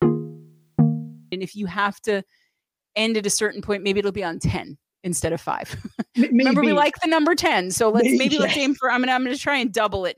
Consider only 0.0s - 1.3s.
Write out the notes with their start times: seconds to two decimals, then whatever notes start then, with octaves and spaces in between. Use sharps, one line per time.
0.02 D#3 A#3 F4 G#4
0.79 D#3 A#3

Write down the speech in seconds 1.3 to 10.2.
And if you have to end at a certain point maybe it'll be on 10 instead of 5 Remember, we like the number 10. So let's Maybe, maybe let's aim for I'm gonna I'm gonna try and double it